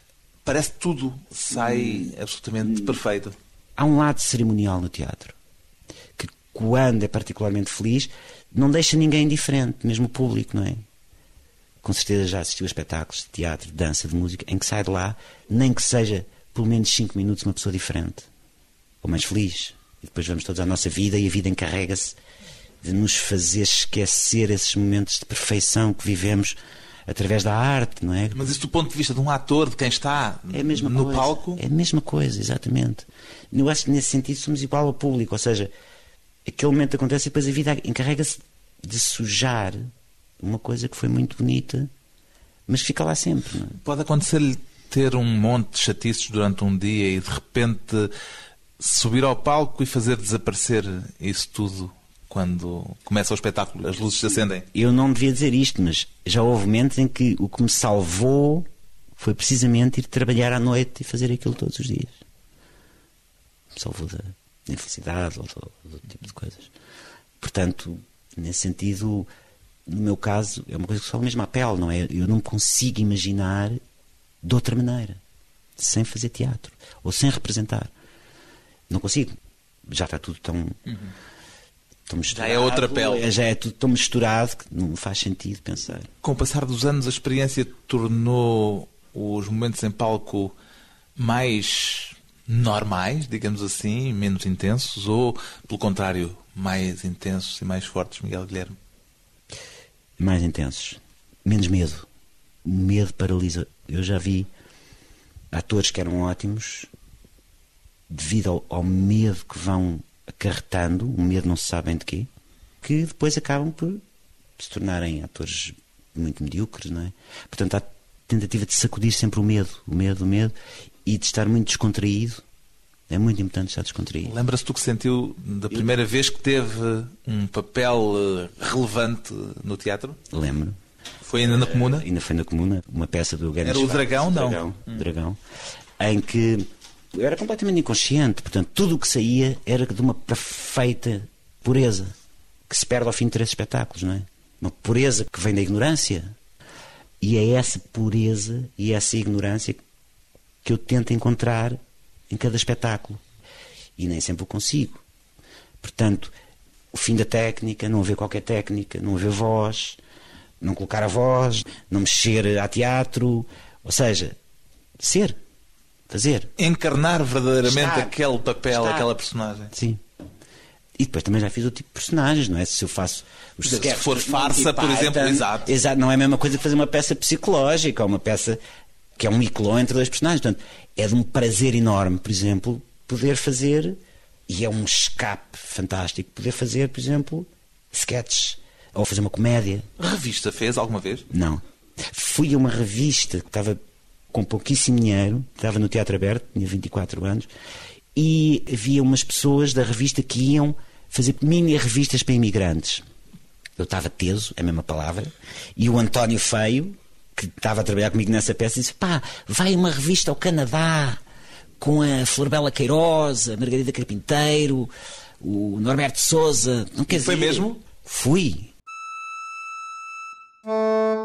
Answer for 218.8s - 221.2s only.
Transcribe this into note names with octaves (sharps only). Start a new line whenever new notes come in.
E6
A3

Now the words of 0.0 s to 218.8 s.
parece que tudo sai absolutamente perfeito. Há um lado cerimonial no teatro que, quando é particularmente feliz, não deixa ninguém indiferente, mesmo o público, não é? Com certeza já assistiu a espetáculos de teatro, de dança, de música, em que sai de lá, nem que seja pelo menos 5 minutos, uma pessoa diferente ou mais feliz. E depois vamos todos à nossa vida e a vida encarrega-se de nos fazer esquecer esses momentos de perfeição que vivemos através da arte, não é? Mas isso do ponto de vista de um ator, de quem está É no coisa. palco, É a mesma coisa, exatamente. Eu acho que nesse sentido somos igual ao público, ou seja, aquele momento acontece e depois a vida encarrega-se de sujar uma coisa que foi muito bonita, mas fica lá sempre. É? pode acontecer-lhe ter um monte de chatices durante um dia e de repente subir ao palco e fazer desaparecer isso tudo quando começa o espetáculo, as luzes se acendem. Eu não devia dizer isto, mas já houve momentos em que o que me salvou foi precisamente ir trabalhar à noite e fazer aquilo todos os dias. Me salvou da infelicidade ou do, do tipo de coisas. Portanto, nesse sentido, no meu caso, é uma coisa que só mesmo à pele, não é? Eu não consigo imaginar de outra maneira, sem fazer teatro ou sem representar. Não consigo. Já está tudo tão. tão misturado, é outra pele. Já é tudo tão misturado que não faz sentido pensar. Com o passar dos anos, a experiência tornou os momentos em palco mais normais, digamos assim, menos intensos, ou, pelo contrário, mais intensos e mais fortes, Miguel Guilherme? mais intensos, menos medo. O medo paralisa. Eu já vi atores que eram ótimos devido ao, ao medo que vão acarretando, o medo não se sabem de quê, que depois acabam por se tornarem atores muito medíocres, não é? Portanto, há tentativa de sacudir sempre o medo, o medo, o medo, e de estar muito descontraído. É muito importante estar descontraído. Lembra-se do que sentiu da primeira vez que teve um papel eh, relevante no teatro? Lembro. Foi ainda na comuna? Ainda foi na comuna, uma peça do Eugênio Era o Dragão, não? Dragão, Dragão, em que eu era completamente inconsciente, portanto, tudo o que saía era de uma perfeita pureza, que se perde ao fim de três espetáculos, não é? Uma pureza que vem da ignorância. E é essa pureza e essa ignorância que eu tento encontrar em cada espetáculo. E nem sempre o consigo. Portanto, o fim da técnica, não haver qualquer técnica, não haver voz, não colocar a voz, não mexer a teatro, ou seja, ser, fazer. Encarnar verdadeiramente Estar. aquele papel, Estar. aquela personagem. Sim. E depois também já fiz o tipo de personagens, não é? Se eu faço os Se for farsa, por exemplo, Python, exato. Exato, não é a mesma coisa que fazer uma peça psicológica, ou uma peça que é um micló entre dois personagens. Portanto, é de um prazer enorme, por exemplo, poder fazer, e é um escape fantástico, poder fazer, por exemplo, sketches, ou fazer uma comédia. Revista fez alguma vez? Não. Fui a uma revista que estava com pouquíssimo dinheiro, estava no Teatro Aberto, tinha 24 anos, e havia umas pessoas da revista que iam fazer mini revistas para imigrantes. Eu estava teso, é a mesma palavra, e o António Feio, que estava a trabalhar comigo nessa peça, disse: pá, vai uma revista ao Canadá com a Florbela Queiroz, a Margarida Carpinteiro, o Norberto Souza. Não quer Foi dizer- mesmo? Fui.